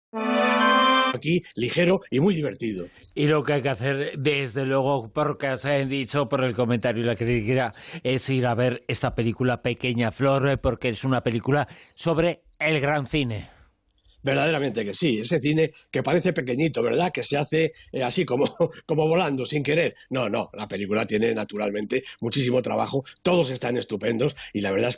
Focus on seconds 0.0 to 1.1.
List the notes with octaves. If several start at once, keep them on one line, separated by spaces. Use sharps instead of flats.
A3 B3 D5 D#7
C4 C6 D6 G6